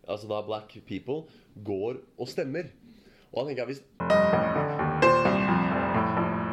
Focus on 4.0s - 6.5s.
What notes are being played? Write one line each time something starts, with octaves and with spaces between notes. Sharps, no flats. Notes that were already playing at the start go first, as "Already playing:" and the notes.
Already playing: F1
G2 D#5
A1
D3
D#2
A#2 C5
C2
F2
F1
A2
A#1